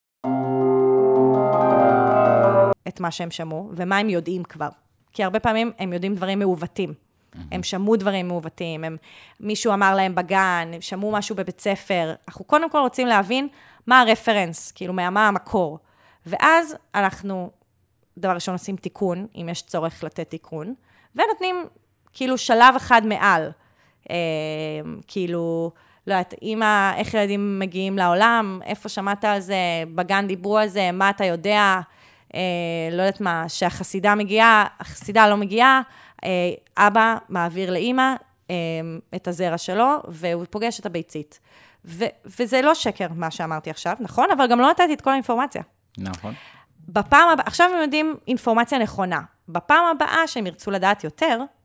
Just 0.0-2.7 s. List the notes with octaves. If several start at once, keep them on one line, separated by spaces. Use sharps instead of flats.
C3 F5
C3
F3
F3
A3
C3
G#3 F5
F3 G#5
G5
A#2
F5
A#2 F#5
G#3 E5
F5
A#2
G3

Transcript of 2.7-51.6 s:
את מה שהם שמעו, ומה הם יודעים כבר. כי הרבה פעמים הם יודעים דברים מעוותים. Mm-hmm. הם שמעו דברים מעוותים, הם, מישהו אמר להם בגן, הם שמעו משהו בבית ספר. אנחנו קודם כל רוצים להבין מה הרפרנס, כאילו, מה המקור. ואז אנחנו, דבר ראשון, עושים תיקון, אם יש צורך לתת תיקון, ונותנים כאילו שלב אחד מעל. אה, כאילו, לא יודעת, אימא, איך ילדים מגיעים לעולם, איפה שמעת על זה, בגן דיברו על זה, מה אתה יודע, אה, לא יודעת מה, שהחסידה מגיעה, החסידה לא מגיעה, אה, אבא מעביר לאימא אה, את הזרע שלו, והוא פוגש את הביצית. ו- וזה לא שקר, מה שאמרתי עכשיו, נכון? אבל גם לא נתתי את כל האינפורמציה. נכון. בפעם הבאה, עכשיו הם יודעים אינפורמציה נכונה. בפעם הבאה שהם ירצו לדעת יותר,